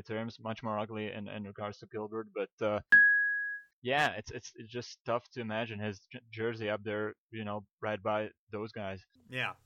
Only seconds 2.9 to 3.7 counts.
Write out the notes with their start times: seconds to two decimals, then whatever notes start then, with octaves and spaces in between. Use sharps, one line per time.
2.92 G#6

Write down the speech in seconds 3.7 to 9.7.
yeah, it's, it's it's just tough to imagine his jersey up there, you know, right by those guys. Yeah,